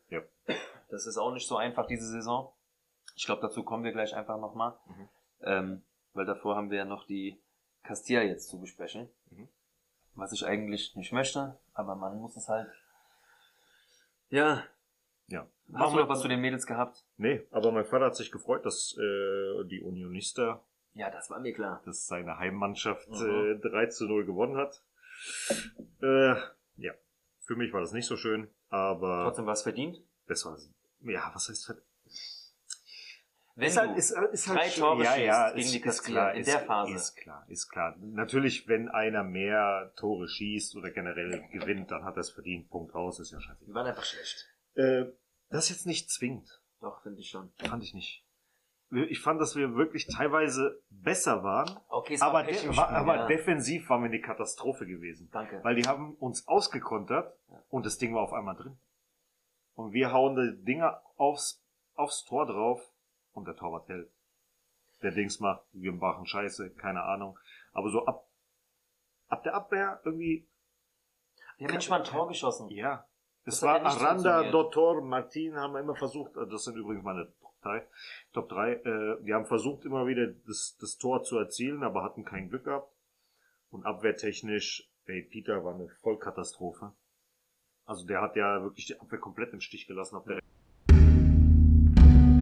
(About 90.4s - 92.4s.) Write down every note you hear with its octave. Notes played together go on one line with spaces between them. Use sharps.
F1 D#2
D2 B3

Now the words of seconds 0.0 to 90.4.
Ja. Das ist auch nicht so einfach diese Saison. Ich glaube, dazu kommen wir gleich einfach nochmal. Mhm. Ähm, weil davor haben wir ja noch die Castilla jetzt zu besprechen. Mhm. Was ich eigentlich nicht möchte, aber man muss es halt. Ja. Ja. Hast du noch was zu den Mädels gehabt? Nee, aber mein Vater hat sich gefreut, dass äh, die Unionista, Ja, das war mir klar. dass seine Heimmannschaft Mhm. äh, 3 zu 0 gewonnen hat. Äh, ja, für mich war das nicht so schön, aber Trotzdem war es verdient. das war, ja, was heißt ver- Wenn ist halt, ist, ist halt drei Tore ja, ja, gegen ist, die ist Castilla klar, in ist, der Phase. Ist klar, ist klar. Natürlich, wenn einer mehr Tore schießt oder generell gewinnt, dann hat er es verdient. Punkt aus, ist ja scheiße. wir waren einfach schlecht. Äh, das ist jetzt nicht zwingend. Doch, finde ich schon. Fand ich nicht. Ich fand, dass wir wirklich teilweise besser waren, Okay, aber, war Pech de Spiel, aber ja. defensiv waren wir eine Katastrophe gewesen. Danke. Weil die haben uns ausgekontert und das Ding war auf einmal drin. Und wir hauen die Dinger aufs, aufs Tor drauf und der Torwart hält. Der Dings macht, wir machen Scheiße, keine Ahnung. Aber so ab, ab der Abwehr irgendwie, Wir haben mal ein Tor geschossen. ja. Es Das war Aranda. Dottor, Martin haben immer versucht, äh, das sind übrigens meine Top 3, Top 3 äh, die haben versucht immer wieder das, das Tor zu erzielen, aber hatten kein Glück gehabt. Und abwehrtechnisch, ey, Peter war eine Vollkatastrophe. Also der hat ja wirklich die Abwehr komplett im Stich gelassen auf der Mhm.